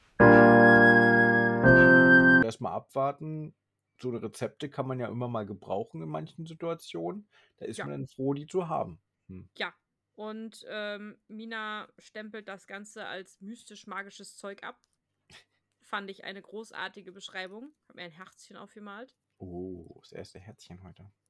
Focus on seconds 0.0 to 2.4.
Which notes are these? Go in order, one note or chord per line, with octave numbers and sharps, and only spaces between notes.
A#2 G3 A#3 D4 F4 G#6
C3 F3 C4 G6